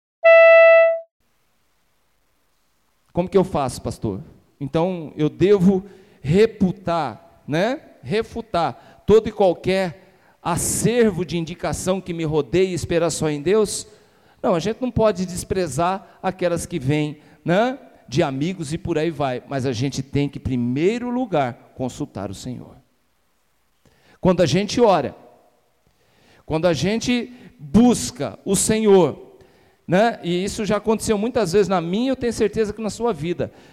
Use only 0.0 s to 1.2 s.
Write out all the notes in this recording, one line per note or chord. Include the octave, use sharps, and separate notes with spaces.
E5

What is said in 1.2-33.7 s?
Como que eu faço, pastor? Então eu devo reputar, né? Refutar todo e qualquer acervo de indicação que me rodeie e esperar só em Deus? Não, a gente não pode desprezar aquelas que vêm, né? De amigos e por aí vai, mas a gente tem que, em primeiro lugar, consultar o Senhor. Quando a gente ora, quando a gente busca o Senhor, né? E isso já aconteceu muitas vezes na minha, eu tenho certeza que na sua vida.